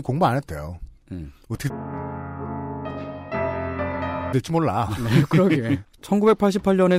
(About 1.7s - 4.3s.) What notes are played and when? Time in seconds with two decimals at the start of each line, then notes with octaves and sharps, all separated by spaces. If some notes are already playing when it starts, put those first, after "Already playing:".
Already playing: F2 C#3 F3 A3
1.93 F2
2.39 C#3 F3 A3
2.85 F#1 D#5
3.32 F2 C3 E5
3.79 F#1 D5
4.02 D#5